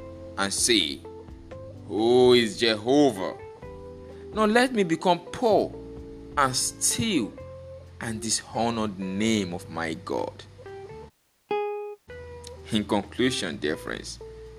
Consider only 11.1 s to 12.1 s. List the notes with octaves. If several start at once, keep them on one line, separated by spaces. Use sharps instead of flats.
G#4